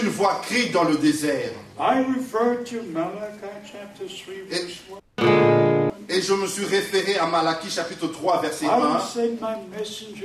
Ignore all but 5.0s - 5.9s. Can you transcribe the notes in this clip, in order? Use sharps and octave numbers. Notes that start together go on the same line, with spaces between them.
A#2 D3 G#3 B3